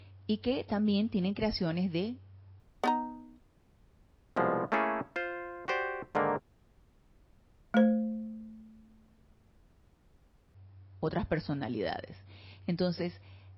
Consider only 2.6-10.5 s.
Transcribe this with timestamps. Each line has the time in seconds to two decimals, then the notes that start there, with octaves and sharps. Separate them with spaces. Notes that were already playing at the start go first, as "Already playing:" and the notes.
2.84 B3 D#4 A#5
4.36 C2 B2 F3 G#3
4.72 A3 A#3 C#4 E4 G#4 A4
5.16 F4 C5
5.68 F#4 G4 C5 D5
6.15 G#2 D3 D#3 A#3
7.74 A3 C5